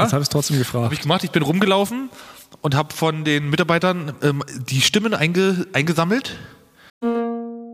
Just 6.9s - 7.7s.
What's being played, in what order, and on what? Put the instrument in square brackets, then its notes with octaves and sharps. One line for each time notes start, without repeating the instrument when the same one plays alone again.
[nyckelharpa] A#3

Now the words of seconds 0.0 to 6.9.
Das habe ich trotzdem Habe gefragt. ich gemacht. Ich bin rumgelaufen und habe von den Mitarbeitern ähm, die Stimmen einge eingesammelt